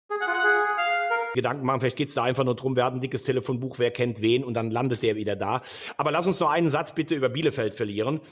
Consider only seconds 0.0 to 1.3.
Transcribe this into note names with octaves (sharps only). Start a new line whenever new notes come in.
G#4
F#5
F4
F#5
G#4
F5
A#4